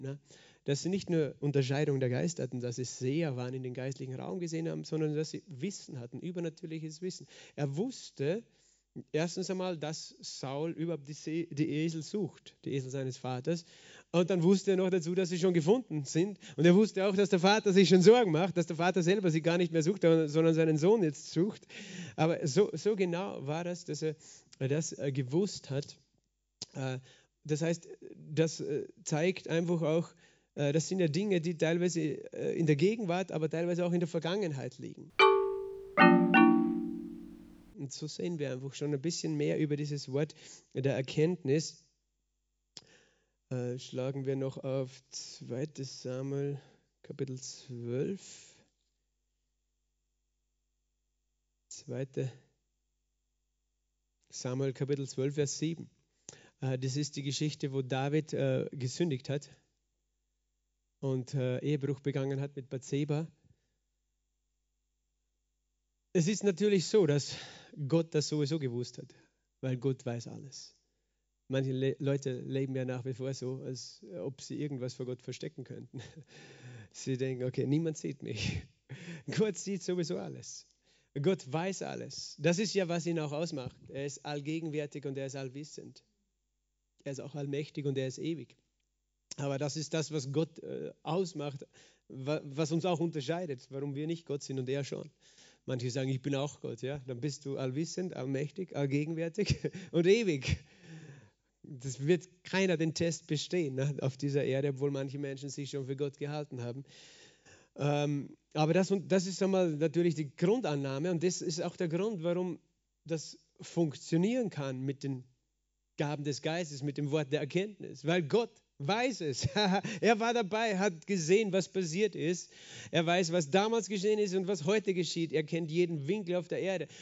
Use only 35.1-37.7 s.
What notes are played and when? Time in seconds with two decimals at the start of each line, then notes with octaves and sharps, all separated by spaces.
35.19 G4 A4 A5 C#6 D6
35.98 F3 F#3 A#3 C#4 F4
36.34 A#3 D4 E4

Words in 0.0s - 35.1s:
Ne? Dass sie nicht nur Unterscheidung der Geister hatten, dass sie Seher waren, in den geistlichen Raum gesehen haben, sondern dass sie Wissen hatten, übernatürliches Wissen. Er wusste, Erstens einmal, dass Saul überhaupt die, Esel sucht, die Esel seines Vaters. Und dann wusste er noch dazu, dass sie schon gefunden sind. Und er wusste auch, dass der Vater sich schon Sorgen macht, dass der Vater selber sie gar nicht mehr sucht, sondern seinen Sohn jetzt sucht. Aber so, so genau war das, dass er das gewusst hat. Äh, das heißt, das äh, zeigt einfach auch, das sind ja Dinge, die teilweise äh, in der Gegenwart, aber teilweise auch in der Vergangenheit liegen.